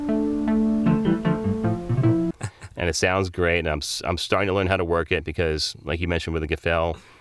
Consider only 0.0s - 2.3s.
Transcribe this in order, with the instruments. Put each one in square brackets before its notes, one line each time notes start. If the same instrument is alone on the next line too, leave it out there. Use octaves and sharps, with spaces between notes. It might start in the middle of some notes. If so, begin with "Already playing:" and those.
Already playing: [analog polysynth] D4
A3
A3
[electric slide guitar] D3 F3 [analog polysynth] A3
[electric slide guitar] E3 G3
[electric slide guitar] D3 F3 [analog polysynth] A3
[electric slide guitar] G2
[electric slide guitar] A2 [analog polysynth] F3
[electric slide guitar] A#2
C3
[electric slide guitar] A#2 [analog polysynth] E4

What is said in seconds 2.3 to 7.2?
and it sounds great. And I'm I'm starting to learn how to work it because, like you mentioned with the Gefell,